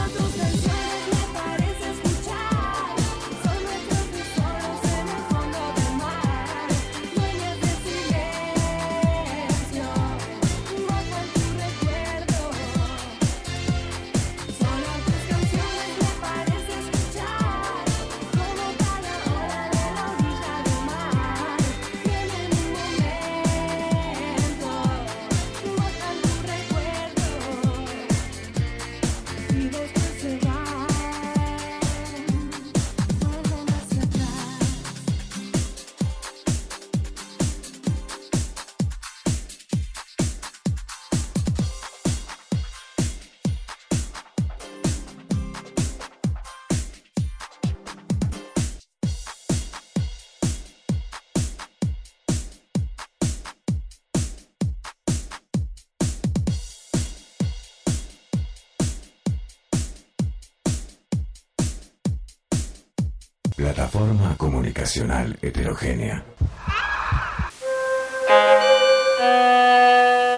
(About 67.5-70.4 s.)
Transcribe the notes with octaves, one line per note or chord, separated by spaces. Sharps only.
C5
G#3
D6 F#6
B3